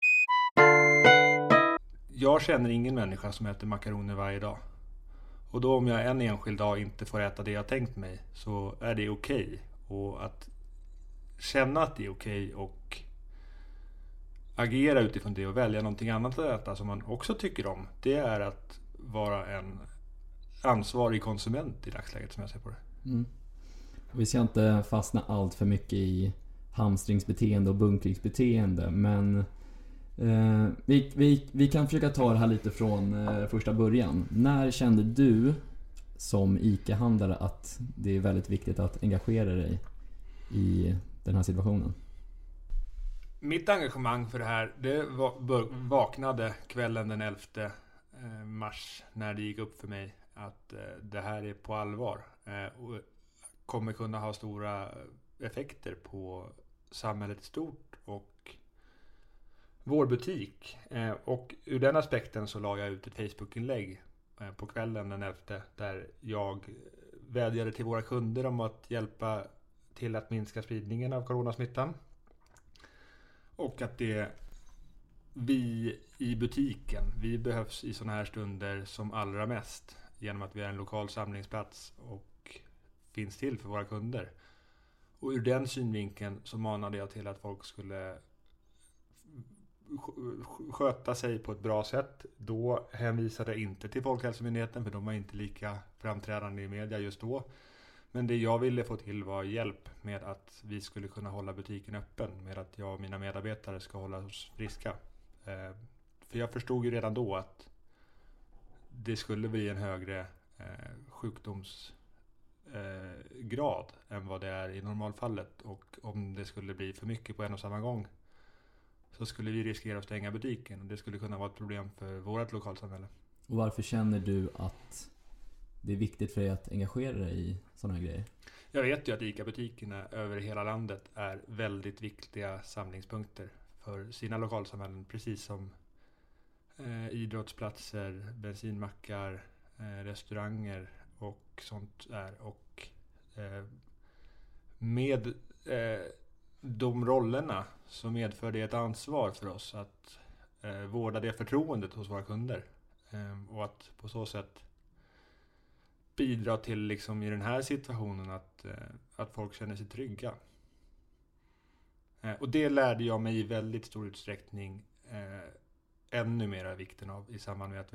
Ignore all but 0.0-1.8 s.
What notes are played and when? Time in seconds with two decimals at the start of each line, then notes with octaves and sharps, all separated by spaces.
0.03 D#7
0.28 B5
0.57 D3 F4 C7
1.04 B4 F#5
1.50 E4 D#5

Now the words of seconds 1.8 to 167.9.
jag känner ingen människa som äter makaroner varje dag. Och då om jag en enskild dag inte får äta det jag tänkt mig så är det okej. Okay. Och att känna att det är okej okay och agera utifrån det och välja någonting annat att äta som man också tycker om. Det är att vara en ansvarig konsument i dagsläget som jag ser på det. Mm. Vi ska inte fastna allt för mycket i hamstringsbeteende och bunkringsbeteende men eh, vi, vi, vi kan försöka ta det här lite från eh, första början. När kände du som ICA-handlare att det är väldigt viktigt att engagera dig i den här situationen? Mitt engagemang för det här, det vaknade kvällen den 11 eh, mars när det gick upp för mig att eh, det här är på allvar. Eh, och kommer kunna ha stora effekter på samhället i stort vår butik. Eh, och ur den aspekten så la jag ut ett Facebook-inlägg eh, på kvällen den 11 där jag eh, vädjade till våra kunder om att hjälpa till att minska spridningen av coronasmittan. Och att det vi i butiken, vi behövs i sådana här stunder som allra mest. Genom att vi är en lokal samlingsplats och finns till för våra kunder. Och ur den synvinkeln så manade jag till att folk skulle sköta sig på ett bra sätt. Då hänvisade jag inte till Folkhälsomyndigheten för de var inte lika framträdande i media just då. Men det jag ville få till var hjälp med att vi skulle kunna hålla butiken öppen. Med att jag och mina medarbetare ska hålla oss friska. Eh, för jag förstod ju redan då att det skulle bli en högre eh, sjukdomsgrad eh, än vad det är i normalfallet. Och om det skulle bli för mycket på en och samma gång så skulle vi riskera att stänga butiken. Och det skulle kunna vara ett problem för vårt lokalsamhälle. Och varför känner du att det är viktigt för dig att engagera dig i sådana här grejer? Jag vet ju att ICA-butikerna över hela landet är väldigt viktiga samlingspunkter för sina lokalsamhällen. Precis som eh, idrottsplatser, bensinmackar, eh, restauranger och sånt är. Och eh, med eh, de rollerna så medför det ett ansvar för oss att eh, vårda det förtroendet hos våra kunder. Eh, och att på så sätt bidra till liksom i den här situationen att, eh, att folk känner sig trygga. Eh, och det lärde jag mig i väldigt stor utsträckning eh, ännu mera vikten av i samband med att